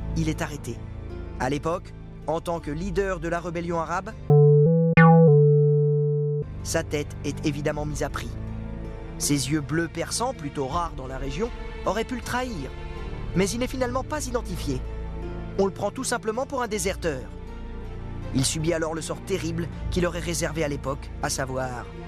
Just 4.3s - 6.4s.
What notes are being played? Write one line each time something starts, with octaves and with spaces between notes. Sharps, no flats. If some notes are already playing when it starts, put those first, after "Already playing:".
Already playing: D3
E3
E3
D3